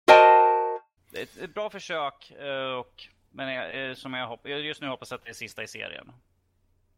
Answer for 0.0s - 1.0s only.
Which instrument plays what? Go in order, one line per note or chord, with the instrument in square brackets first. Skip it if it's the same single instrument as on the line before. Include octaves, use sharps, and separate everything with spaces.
[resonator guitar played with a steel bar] F#4 A#4 C5 D#5 G5 A5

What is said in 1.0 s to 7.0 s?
Det är ett, ett bra försök, eh, och, men jag, eh, som jag hoppas, just nu hoppas att det är sista i serien.